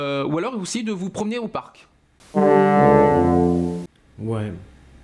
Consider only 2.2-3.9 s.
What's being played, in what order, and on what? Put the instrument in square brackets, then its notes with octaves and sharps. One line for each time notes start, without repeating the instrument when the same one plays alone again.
[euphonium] D3 [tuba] G3
[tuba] C#2
F2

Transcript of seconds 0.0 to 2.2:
alors aussi de vous promener au parc.